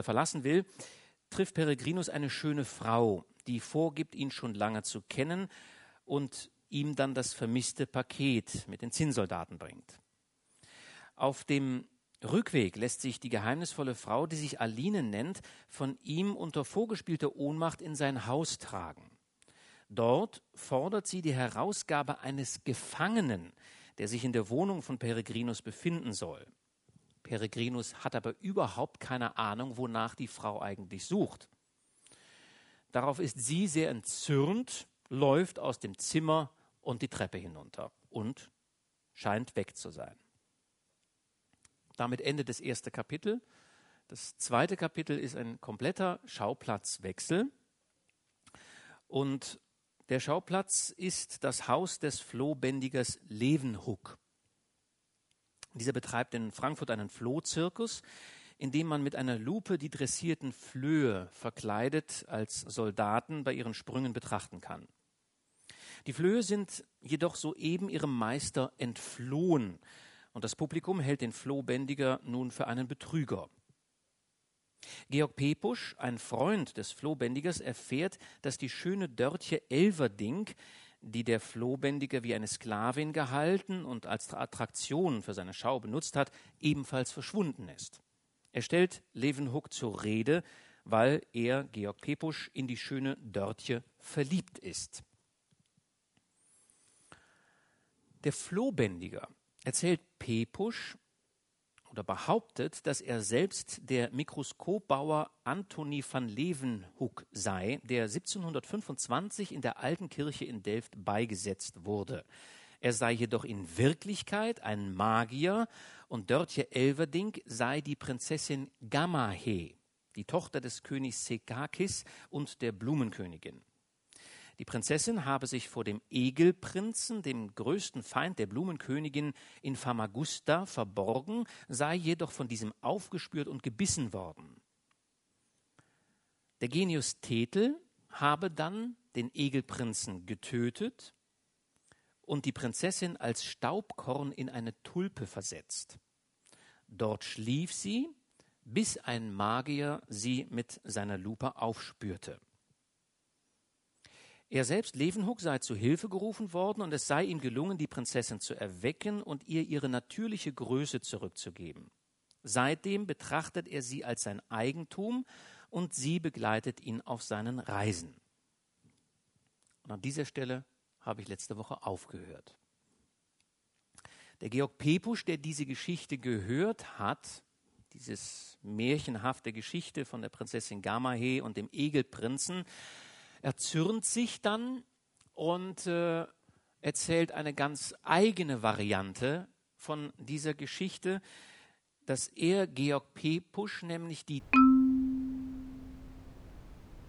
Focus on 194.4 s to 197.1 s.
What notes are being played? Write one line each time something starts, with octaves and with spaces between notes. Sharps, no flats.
C4 E6